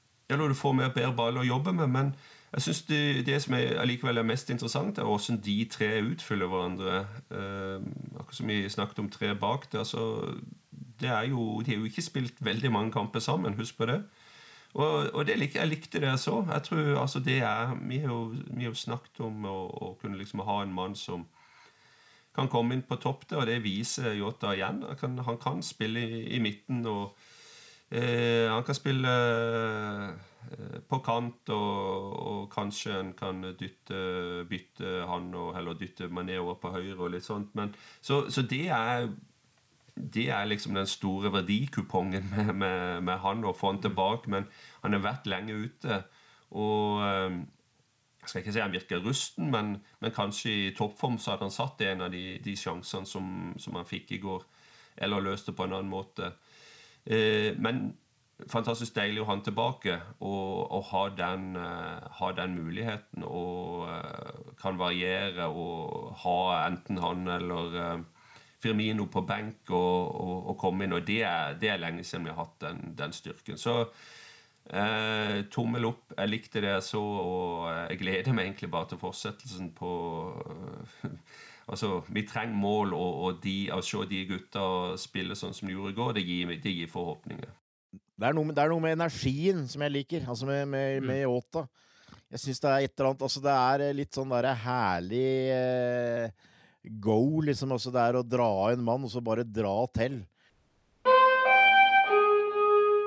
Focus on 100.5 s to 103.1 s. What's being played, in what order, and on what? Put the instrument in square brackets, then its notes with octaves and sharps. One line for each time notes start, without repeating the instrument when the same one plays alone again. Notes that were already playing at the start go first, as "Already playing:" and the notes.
[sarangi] C5
G5
G#4
G#4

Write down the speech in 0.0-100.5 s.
eller du får mer bedre ball å jobbe med. men jeg synes det, det, som er allikevel er mest interessant, er hvordan de tre utfyller hverandre. Eh, akkurat som vi snakket om tre bak der. så det er jo, De har jo ikke spilt veldig mange kamper sammen, husk på det. Og, og det, jeg likte det jeg så. Jeg tror altså det er, Vi har jo, vi har jo snakket om å, å, kunne liksom ha en mann som kan komme inn på topp der, og det viser Yota igjen. Han kan, han kan spille i, i, midten, og han kan spille eh, på kant, og, og, kanskje en kan dytte, bytte han og heller dytte Mané over på høyre og litt sånt. Men, så, så det er det er liksom den store verdikupongen med, med, med, han, å få han tilbake. Men han har vært lenge ute. Og eh, jeg skal ikke si han virker rusten, men, men, kanskje i toppform så hadde han satt en av de, de sjansene som, som, han fikk i går. Eller løst det på en annen måte. Eh, men fantastisk deilig å ha han tilbake og, og ha, den, uh, ha, den, muligheten. Og uh, kan variere og ha enten han eller Firmino på benk og, og, og komme inn. Og det er, det er, lenge siden vi har hatt den, den styrken. Så eh, tommel opp. Jeg likte det jeg så, og jeg gleder meg egentlig bare til fortsettelsen på Altså, Vi trenger mål, og, og de, å se de gutta spille sånn som de gjorde i går, det gir, det gir forhåpninger. Det er, med, det er, noe med, energien som jeg liker, altså med, med, mm. med Yota. Jeg syns det er et eller annet Altså, det er litt sånn derre herlig eh, go, liksom. Altså det er å dra en mann, og så bare dra til.